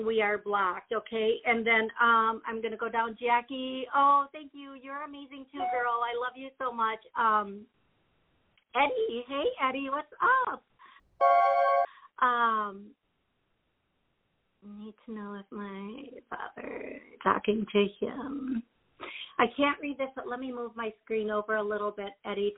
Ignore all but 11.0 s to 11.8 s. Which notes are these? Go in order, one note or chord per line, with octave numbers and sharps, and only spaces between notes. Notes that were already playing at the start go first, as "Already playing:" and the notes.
C#5 F5 G5 C#6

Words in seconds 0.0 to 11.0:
We are blocked. Okay, and then um, I'm gonna go down, Jackie. Oh, thank you. You're amazing too, girl. I love you so much. Um, Eddie, hey Eddie, what's up?